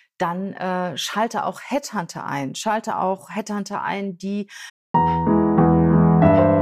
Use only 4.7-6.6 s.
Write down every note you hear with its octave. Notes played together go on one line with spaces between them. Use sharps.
E2 A#5
E3 G#3
E2
E3 G#3
G2 E5
C5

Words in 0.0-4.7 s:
dann äh, schalte auch Headhunter ein. Schalte auch Headhunter ein, die